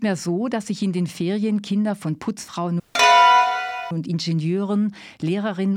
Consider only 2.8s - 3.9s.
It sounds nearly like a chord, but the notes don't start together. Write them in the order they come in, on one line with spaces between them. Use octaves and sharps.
F5 B4 F#5